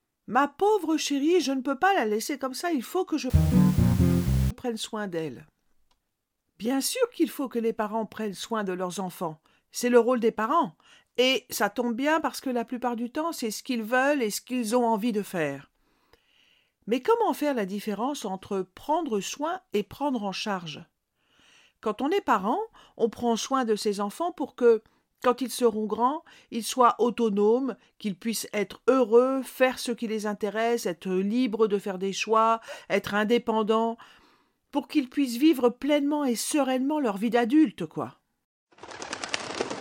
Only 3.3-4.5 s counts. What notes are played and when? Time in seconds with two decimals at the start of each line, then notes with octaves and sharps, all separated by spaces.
3.34 E2 D#3
3.52 D3 F#3 A#3 B3
3.78 F#1 F2 A#2 F3
3.98 F2 C3 F3
4.26 C2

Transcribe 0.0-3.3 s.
Ma pauvre chérie, je ne peux pas la laisser comme ça, il faut que je